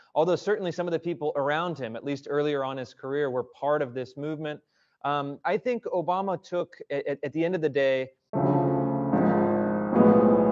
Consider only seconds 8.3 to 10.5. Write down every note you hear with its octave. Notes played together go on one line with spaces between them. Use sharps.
D2 C#3 F3 A3
G#1 G#2 F3
B1 A2 F3 G#3 B3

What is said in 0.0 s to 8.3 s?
although certainly some of the people around him, at least earlier on his career, were part of this movement. Um, I think Obama took, at, at, the end of the day,